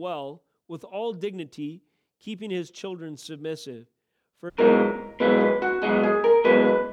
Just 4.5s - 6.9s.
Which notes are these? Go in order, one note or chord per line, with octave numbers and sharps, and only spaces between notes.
B1 B2 G#3 A#4
B1 B2 G#3 B4
B4
F#4
B1 B2 G#3 F#4
G#4
A#4
B1 B2 G#3 B4
B4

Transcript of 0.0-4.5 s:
well with all dignity, keeping his children submissive. For